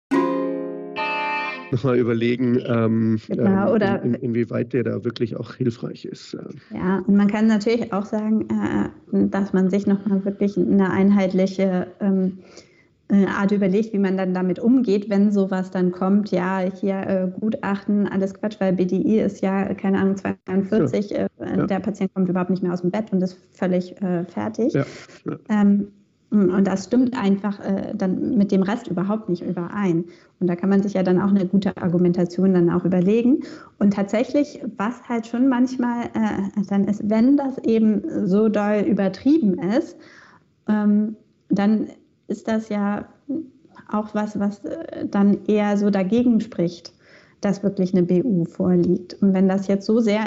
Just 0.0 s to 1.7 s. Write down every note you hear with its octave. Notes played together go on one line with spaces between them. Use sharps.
F3 G#3 C#4 F4 F#4
C4 D4 D#5 A5